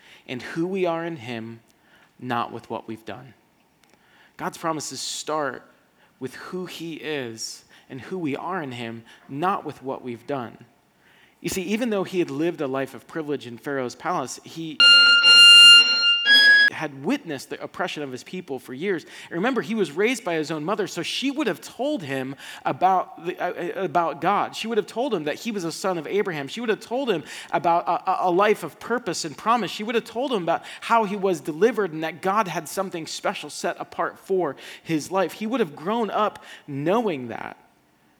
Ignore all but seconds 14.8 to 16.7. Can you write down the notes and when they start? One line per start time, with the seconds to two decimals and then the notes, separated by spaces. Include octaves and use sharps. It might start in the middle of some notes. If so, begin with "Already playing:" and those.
Already playing: F6
15.24 F6
16.26 G#6